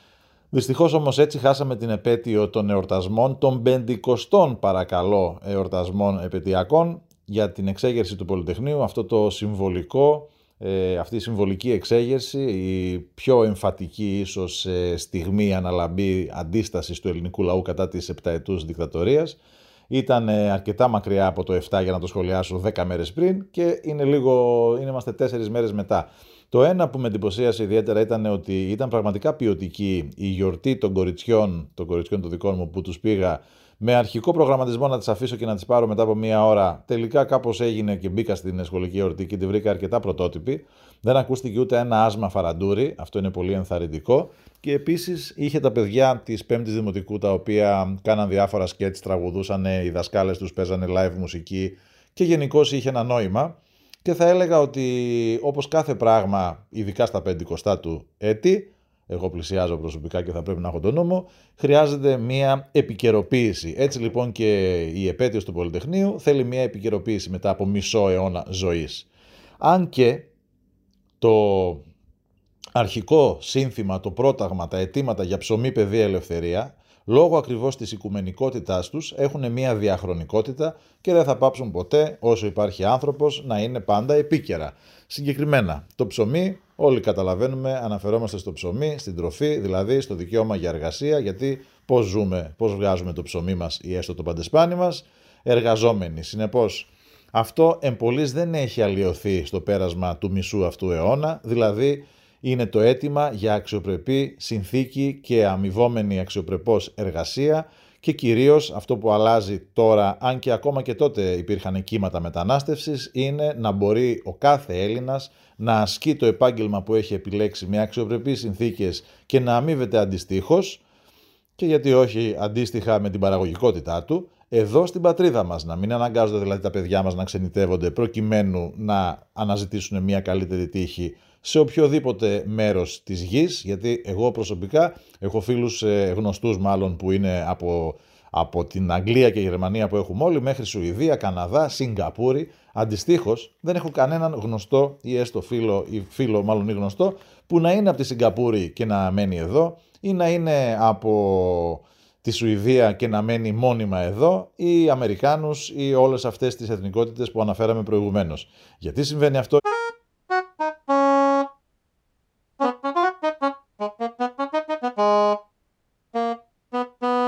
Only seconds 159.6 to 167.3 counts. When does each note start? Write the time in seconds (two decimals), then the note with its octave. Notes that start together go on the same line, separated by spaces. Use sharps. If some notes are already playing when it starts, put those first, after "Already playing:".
159.65 G#4
159.71 A#4
160.30 F#4
160.60 D#4
160.89 C#4
162.60 C#4
162.63 B3
162.84 C#4
162.96 F4
163.02 F#4
163.23 D#4
163.42 C#4
163.80 G#3
164.00 A#3
164.20 B3
164.39 C#4
164.53 D#4
164.69 D#4
164.83 B3
164.98 G#3
166.15 A#3
166.73 B3
167.02 B3